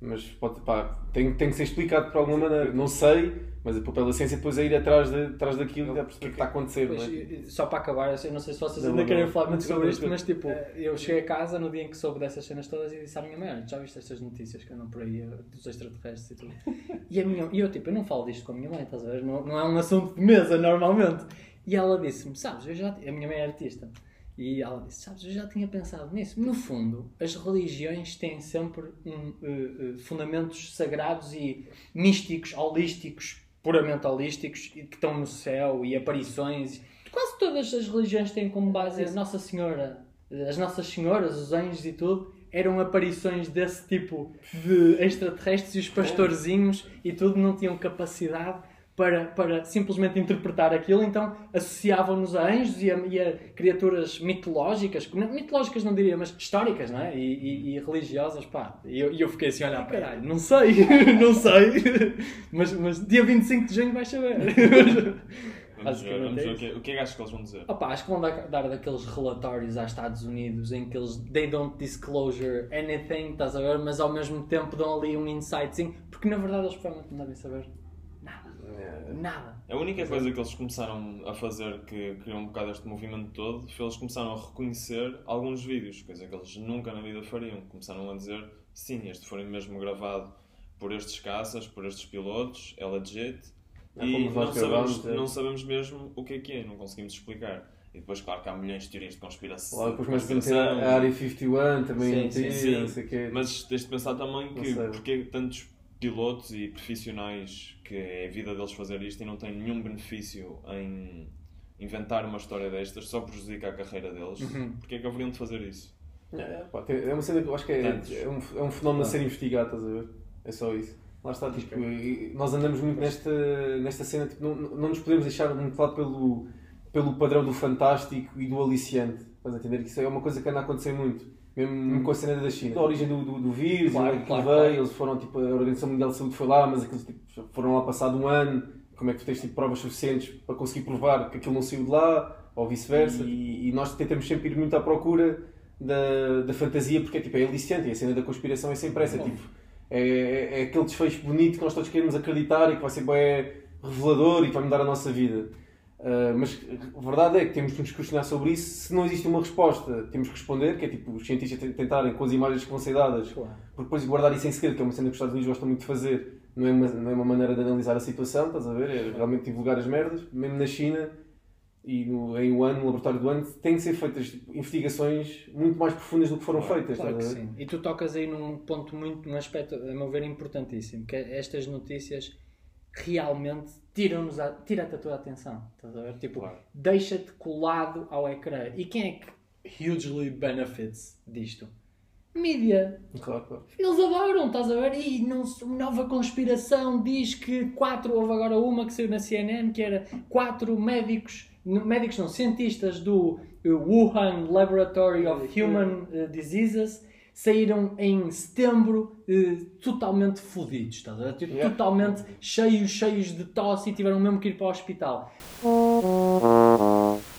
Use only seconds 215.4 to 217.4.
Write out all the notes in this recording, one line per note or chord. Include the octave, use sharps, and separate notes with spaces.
A#3
F#3
A#2
G#2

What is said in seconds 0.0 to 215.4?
mas pode, pá, tem, tem que ser explicado por alguma maneira. Não sei, mas o papel da ciência depois é ir atrás, de, atrás daquilo e é perceber o que está a acontecer. Pois, não é? e- e só para acabar, eu não sei se vocês Não, ainda não, querem não. falar muito sobre isto, mas tipo, eu cheguei a casa no dia em que soube dessas cenas todas e disse à minha mãe: já viste estas notícias que andam por aí dos extraterrestres e tudo. E, a minha, e eu, tipo, eu não falo disto com a minha mãe, estás a ver? Não, não é um assunto de mesa normalmente. E ela disse-me: Sabes, eu já. A minha mãe é artista. E ela disse: Sabes, eu já tinha pensado nisso. No fundo, as religiões têm sempre um, eh, fundamentos sagrados e místicos, holísticos, puramente holísticos, e que estão no céu e aparições. Quase todas as religiões têm como base a Nossa Senhora, as Nossas Senhoras, os anjos e tudo. Eram aparições desse tipo de extraterrestres e os pastorzinhos e tudo não tinham capacidade para, para simplesmente interpretar aquilo, então associavam-nos a anjos e a, e a criaturas mitológicas, mitológicas não diria, mas históricas, não é? E, e- e religiosas, pá. E eu, eu fiquei assim, olha, caralho, não sei, não sei, mas, mas dia 25 de junho vais saber. Vamos ver, vamos é ver o que, o que é que achas que eles vão dizer. Opa, acho que vão dar, dar daqueles relatórios aos Estados Unidos em que eles they don't disclosure anything, estás a ver? Mas ao mesmo tempo dão ali um insightzinho, porque na verdade eles provavelmente não devem saber nada. Nada. A única coisa que eles começaram a fazer que criou um bocado este movimento todo foi eles começaram a reconhecer alguns vídeos, coisa que eles nunca na vida fariam. Começaram a dizer, sim, este foi mesmo gravado por estes caças, por estes pilotos, é legit. É E não sabemos, não sabemos mesmo o que é que é, não conseguimos explicar. E depois, claro que há milhões de teorias de conspiração. Lá depois começa a meter a Área 51 também, Sim, meter, sim, não sei o quê. Mas tens de pensar também que porque tantos pilotos e profissionais que é a vida deles fazer isto e não têm nenhum benefício em inventar uma história destas só prejudica a carreira deles, Uhum. porque é que haveriam de fazer isso? É, pá, tem- é uma cena que eu acho que é, é, um, é um fenómeno a ser investigado, estás a ver? É só isso. Lá está, tipo, e- nós andamos muito nesta, nesta cena, tipo, não, não nos podemos deixar muito lado pelo, pelo padrão do fantástico e do aliciante. Estás a entender? Que isso é uma coisa que anda a acontecer muito. Mesmo, mesmo com a cena da China. A origem do, do, do vírus, Claro, onde claro, veio, claro. eles foram, tipo, a Organização Mundial de Saúde foi lá, mas aqueles tipo, foram lá passado um ano. Como é que tu tens tipo, provas suficientes para conseguir provar que aquilo não saiu de lá, ou vice-versa? E, e nós tentamos sempre ir muito à procura da, da fantasia, porque é, tipo, é aliciante e a cena da conspiração é sempre essa. Tipo, é, é, é aquele desfecho bonito que nós todos queremos acreditar e que vai ser bem revelador e que vai mudar a nossa vida. Uh, mas a verdade é que temos que nos questionar sobre isso. Se não existe uma resposta, temos que responder, que é tipo os cientistas ten- tentarem com as imagens que vão ser dadas, Claro. porque depois guardar isso em segredo, que é uma cena que os Estados Unidos gostam muito de fazer, não é uma, não é uma maneira de analisar a situação, estás a ver? É realmente divulgar as merdas, mesmo na China e no, em Wuhan, no laboratório do Wuhan, têm que ser feitas tipo, investigações muito mais profundas do que foram Claro, feitas. Claro que sim. E tu tocas aí num ponto muito, num aspecto, a meu ver, importantíssimo, que é estas notícias realmente tiram-nos a, tira-te a tua atenção. Estás a ver? Tipo, Claro. deixa-te colado ao ecrã. E quem é que hugely benefits disto? Mídia. Claro, claro. Eles adoram, estás a ver? E não, nova conspiração diz que quatro, houve agora uma que saiu na CNN, que era quatro médicos, médicos não, cientistas do Wuhan Laboratory of Human eh, Diseases, saíram em setembro eh, totalmente fodidos, estás a ver? Tipo, Yeah. Totalmente cheios, cheios de tosse e tiveram mesmo que ir para o hospital.